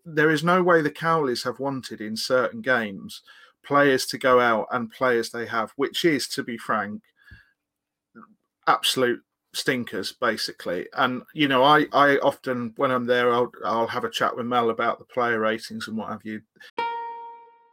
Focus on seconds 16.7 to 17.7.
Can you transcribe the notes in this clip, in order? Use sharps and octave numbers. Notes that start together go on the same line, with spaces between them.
A#4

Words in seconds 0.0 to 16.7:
there is no way the Cowleys have wanted in certain games players to go out and players they have, which is, to be frank, absolute stinkers basically. And you know i i often when i'm there i'll i'll have a chat with mel about the player ratings and what have you.